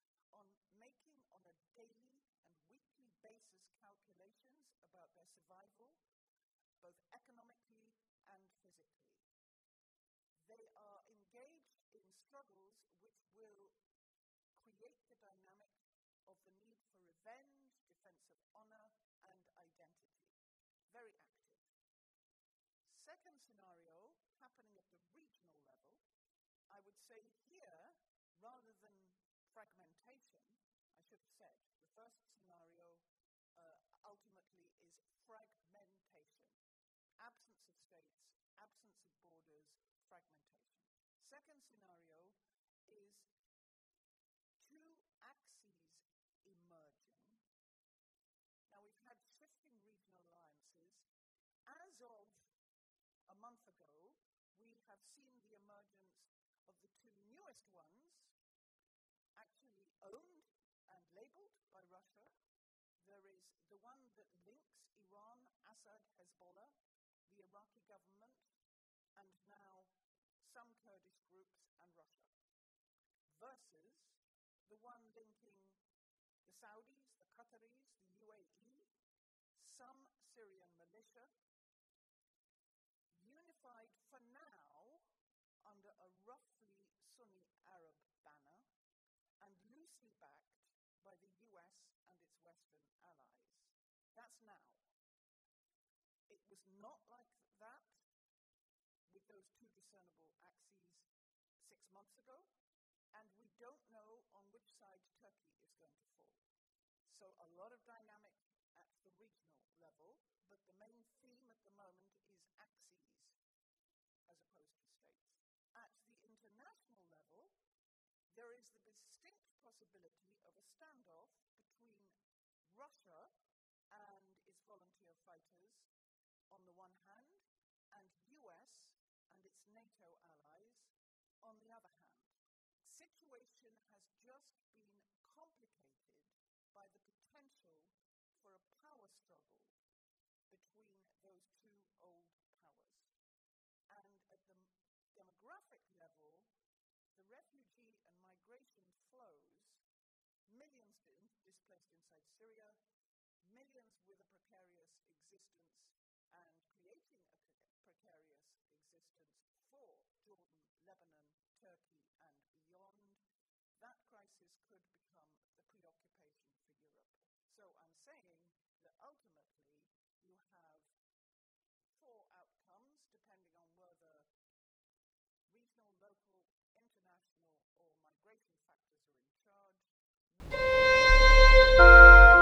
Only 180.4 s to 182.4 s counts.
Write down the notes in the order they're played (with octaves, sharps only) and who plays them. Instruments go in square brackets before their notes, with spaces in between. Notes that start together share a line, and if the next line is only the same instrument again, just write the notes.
[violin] C5
[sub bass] D1
[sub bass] F#1 [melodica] F4 A#4